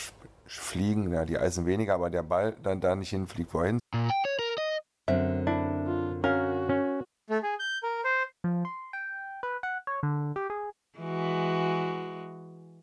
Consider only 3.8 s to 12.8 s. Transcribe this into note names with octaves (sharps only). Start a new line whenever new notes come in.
A#2
G5
C#5
A#4
D#5
F#2 D3 C4 E5
D4 E4
F4
C#4 F#4 A#4 F5
C#4
A3
G#4
G6
A#4
C5
F3
C6
G5
B4
F#5
C#5
D3
G4
G#4
E3 G#3 F#4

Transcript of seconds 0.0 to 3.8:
fliegen, ja, die Eisen weniger, aber der Ball dann da nicht hinfliegt, wo er hin